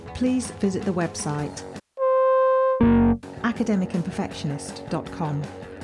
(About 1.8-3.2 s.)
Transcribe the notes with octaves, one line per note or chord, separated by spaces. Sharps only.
C5
F#1 F#2 A#3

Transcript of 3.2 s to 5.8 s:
academicimperfectionist.com.